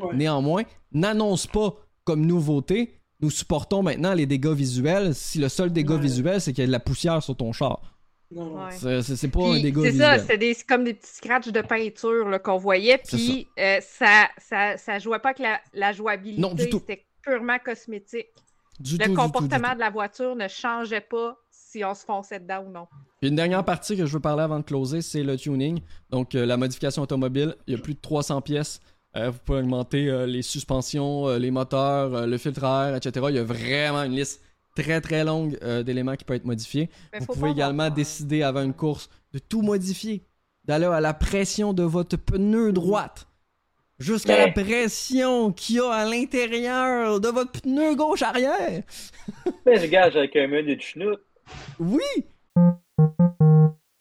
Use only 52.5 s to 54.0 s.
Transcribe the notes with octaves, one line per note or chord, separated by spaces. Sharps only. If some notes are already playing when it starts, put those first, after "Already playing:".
F3
D#3
F3
D#3